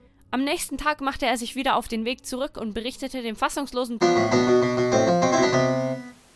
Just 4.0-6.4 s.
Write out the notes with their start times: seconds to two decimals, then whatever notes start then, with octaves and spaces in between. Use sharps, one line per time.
4.01 F3 B3 D4
4.16 A2
4.31 B2 B3 D4
4.47 B2
4.62 B2
4.77 B2
4.92 A2 C4
5.07 F3
5.22 B2 C4
5.32 C4 E4
5.37 B2
5.43 B3 D4
5.53 C3 B3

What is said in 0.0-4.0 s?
Am nächsten Tag machte er sich wieder auf den Weg zurück und berichtete dem fassungslosen